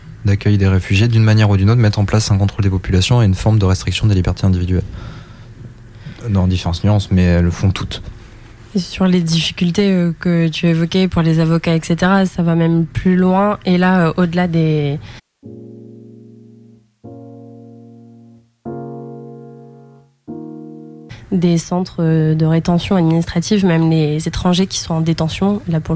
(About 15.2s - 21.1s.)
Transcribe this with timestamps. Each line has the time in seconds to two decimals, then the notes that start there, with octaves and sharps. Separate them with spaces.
15.43 A#2 G#3 C#4
17.04 A#2 A#3 C#4 F4
18.65 C#3 A#3 F4
20.27 D#3 A#3 F4